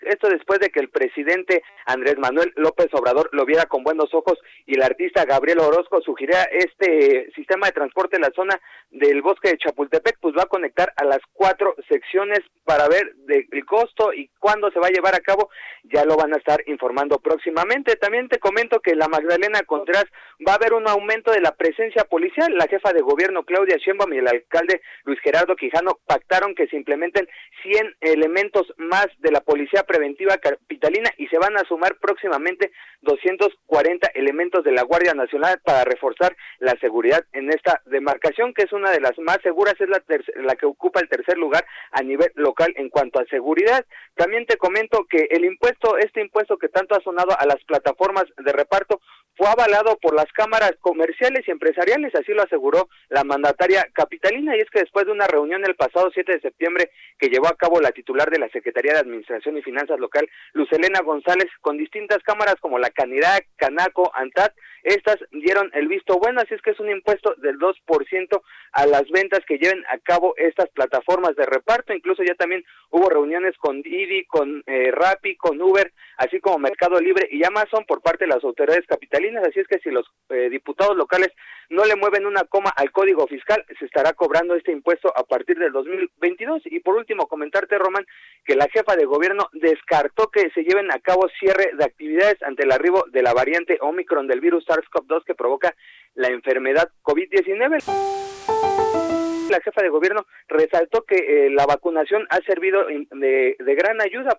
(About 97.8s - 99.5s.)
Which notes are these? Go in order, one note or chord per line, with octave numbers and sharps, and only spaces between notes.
G4 G5
A4 A5
G4 G5
A4 A5
E4 E5
E4 E5